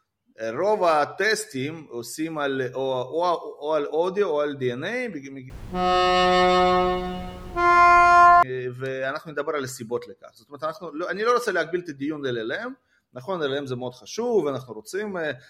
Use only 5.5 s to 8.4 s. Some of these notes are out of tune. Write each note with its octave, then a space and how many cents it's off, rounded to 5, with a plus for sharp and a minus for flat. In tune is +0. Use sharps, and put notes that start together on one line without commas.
F#3 -35
F4 +0